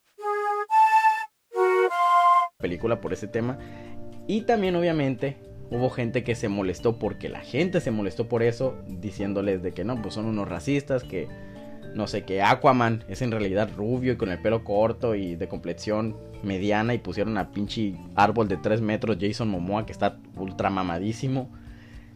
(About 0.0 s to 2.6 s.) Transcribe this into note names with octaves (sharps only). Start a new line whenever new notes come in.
G#4
A5
F#4 A#4
F5 C6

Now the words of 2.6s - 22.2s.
película por ese tema. Y también, obviamente, Hubo gente que se molestó porque la gente se molestó por eso, diciéndoles de que no, pues son unos racistas, que no sé, que Aquaman es en realidad rubio y con el pelo corto y de complexión mediana y pusieron a pinche árbol de 3 metros Jason Momoa que está ultra mamadísimo.